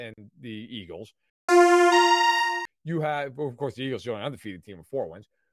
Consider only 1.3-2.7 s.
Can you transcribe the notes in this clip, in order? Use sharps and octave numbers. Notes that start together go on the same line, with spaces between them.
F4
A#5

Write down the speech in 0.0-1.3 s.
and the Eagles.